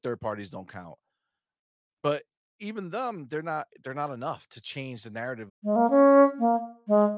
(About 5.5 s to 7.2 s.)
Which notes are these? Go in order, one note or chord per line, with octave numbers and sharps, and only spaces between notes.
G#3
A#3
C#4
A#3
G#3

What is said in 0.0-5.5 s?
third parties don't count. But even them, they're not they're not enough to change the narrative